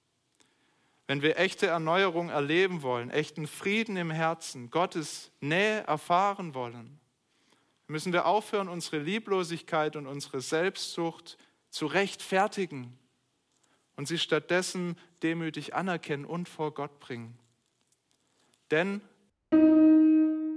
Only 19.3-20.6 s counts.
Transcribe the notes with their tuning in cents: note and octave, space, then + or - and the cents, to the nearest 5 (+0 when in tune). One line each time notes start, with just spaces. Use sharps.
D#4 +10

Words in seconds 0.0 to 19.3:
Wenn wir echte Erneuerung erleben wollen, echten Frieden im Herzen, Gottes Nähe erfahren wollen, müssen wir aufhören, unsere Lieblosigkeit und unsere Selbstsucht zu rechtfertigen und sie stattdessen demütig anerkennen und vor Gott bringen. Denn,